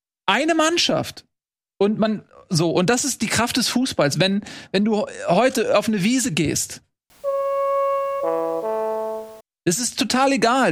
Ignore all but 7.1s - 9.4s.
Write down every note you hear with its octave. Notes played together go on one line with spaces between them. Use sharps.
C#5
E3
A3